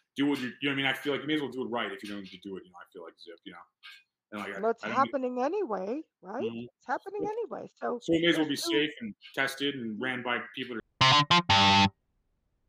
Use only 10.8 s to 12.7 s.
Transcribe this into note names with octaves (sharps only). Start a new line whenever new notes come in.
C3
D3
F3
G2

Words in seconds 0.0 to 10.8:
do what you. You know what I mean? I feel like you may as well do it right if you're going to do it. You know, I feel like Zip. you know. And like Well, it's happening anyway, right? Mhm. It's happening anyway. So, So it may as well be safe and tested and ran by people that